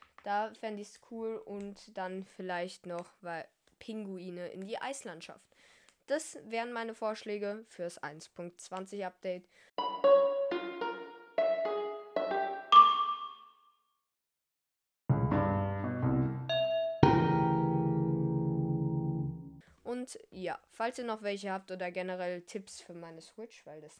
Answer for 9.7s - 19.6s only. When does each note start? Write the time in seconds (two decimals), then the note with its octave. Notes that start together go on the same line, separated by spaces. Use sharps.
9.78 B5
10.04 C#5
10.51 F4
10.81 A#4
11.38 E5
11.65 G#4
12.16 E5
12.31 G4
12.72 C#6 D6
15.10 C#2
15.31 G2
15.84 B2
16.03 C2
16.49 E5
17.03 D2 C#3 E3 G4 A#4